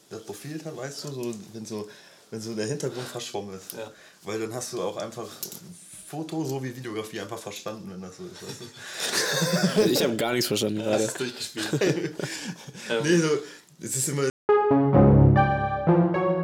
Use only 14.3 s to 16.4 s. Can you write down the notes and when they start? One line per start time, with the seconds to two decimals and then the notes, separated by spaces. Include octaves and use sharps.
14.49 G#4
14.71 C#3
14.93 C#2 G#2 C#3 F#3
15.36 D5 G5
15.87 E3 F3
16.14 F#3 C#5